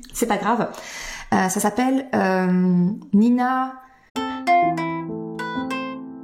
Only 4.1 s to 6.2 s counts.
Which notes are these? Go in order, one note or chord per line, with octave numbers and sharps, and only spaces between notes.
C4 A4
F4
E3
E4
A3
B4
C4
C5